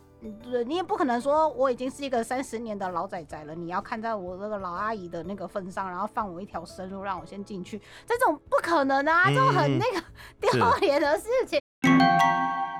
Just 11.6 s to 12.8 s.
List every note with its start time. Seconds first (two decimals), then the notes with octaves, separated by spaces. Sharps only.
11.84 E3 F3 C4 C#6 B6 C#7
12.00 F5 G5
12.19 A#5 C#6 B6